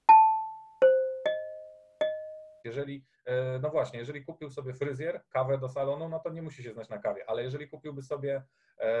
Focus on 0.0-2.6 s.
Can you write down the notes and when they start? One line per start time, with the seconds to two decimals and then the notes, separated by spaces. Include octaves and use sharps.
0.09 A5
0.82 C5
1.26 D#5
2.01 D#5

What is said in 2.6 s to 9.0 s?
Jeżeli, e, no właśnie, jeżeli kupił sobie fryzjer, kawę do salonu, no to nie musi się znać na kawie, ale jeżeli kupiłby sobie